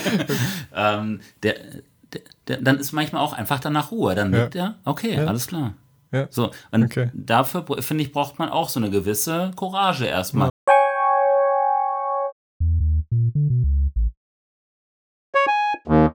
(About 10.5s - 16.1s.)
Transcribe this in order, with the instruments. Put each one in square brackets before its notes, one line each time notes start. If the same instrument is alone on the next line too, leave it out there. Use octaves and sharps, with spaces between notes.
[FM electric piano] C#5 G5 G#5 C#6
[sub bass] E2
D#2
A#2
D3
B2
C#2
A1
[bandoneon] C#5
G#5
D#2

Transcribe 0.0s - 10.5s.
ähm, der, der, dann ist manchmal auch einfach danach Ruhe. Dann ja. er, okay, ja. alles klar. Ja. So, und okay. dafür, finde ich, braucht man auch so eine gewisse Courage erstmal.